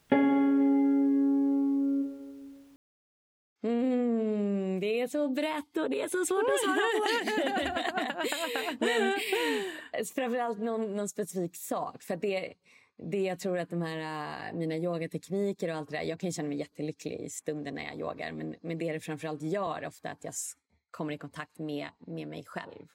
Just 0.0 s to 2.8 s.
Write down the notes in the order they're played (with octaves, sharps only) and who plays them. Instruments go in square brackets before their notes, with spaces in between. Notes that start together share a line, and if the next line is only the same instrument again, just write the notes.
[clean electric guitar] C#4 G#4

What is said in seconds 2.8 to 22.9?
Mm, det är så brett och det är så svårt att svara på. Men framförallt någon, någon specifik sak. För det, det jag tror att de här, äh, mina yogatekniker och allt det där. Jag kan känna mig jättelycklig i stunden när jag yogar. Men, men det det framförallt gör ofta att jag kommer i kontakt med, med mig själv.